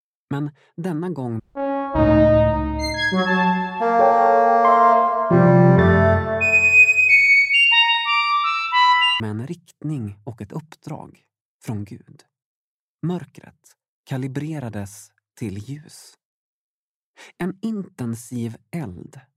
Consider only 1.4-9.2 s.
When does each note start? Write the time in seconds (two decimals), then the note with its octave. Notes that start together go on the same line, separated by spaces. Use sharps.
1.56 C#4
1.95 C#2 A2 D#4
2.79 C7
2.94 G#6
3.11 F#3
3.25 A5
3.81 A#3
3.99 A4 C#5 G5
4.65 E5 C6
5.31 C3 F3 G3
5.77 F#2 A3 E5 A6
6.41 D#7
7.09 C#7
7.54 F7
7.72 A#5
8.05 D6
8.44 E6
8.72 B5
9.01 F7